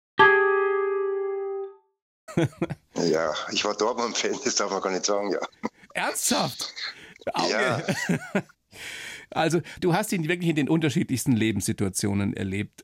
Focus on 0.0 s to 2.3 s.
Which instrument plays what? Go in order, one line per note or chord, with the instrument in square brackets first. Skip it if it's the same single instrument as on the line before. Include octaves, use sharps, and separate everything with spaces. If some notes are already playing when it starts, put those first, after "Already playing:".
[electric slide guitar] G4 G#4 [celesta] A5 D6 G#6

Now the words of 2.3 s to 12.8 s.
ja, ich war Dortmund-Fan, das darf man gar nicht sagen, ja. Ernsthaft? Auge. Ja. Also, du hast ihn wirklich in den unterschiedlichsten Lebenssituationen erlebt.